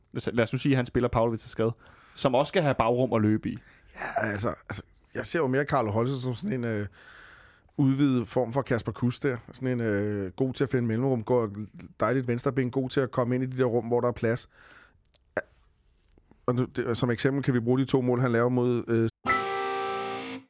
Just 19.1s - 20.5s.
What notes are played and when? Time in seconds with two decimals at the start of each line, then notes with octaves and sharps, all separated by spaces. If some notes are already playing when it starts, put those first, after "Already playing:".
19.27 C4 G4 A#4 E6 B6